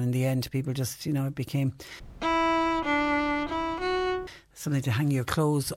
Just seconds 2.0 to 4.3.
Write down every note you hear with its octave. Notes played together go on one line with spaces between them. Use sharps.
E4
D4
E4
F#4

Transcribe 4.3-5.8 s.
something to hang your clothes